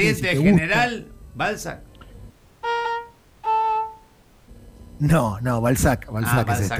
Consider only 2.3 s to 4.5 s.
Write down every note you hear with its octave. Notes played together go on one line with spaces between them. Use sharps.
A#4
A4